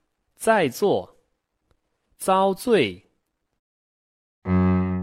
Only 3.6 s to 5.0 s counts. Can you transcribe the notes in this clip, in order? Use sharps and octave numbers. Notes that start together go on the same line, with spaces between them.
F#2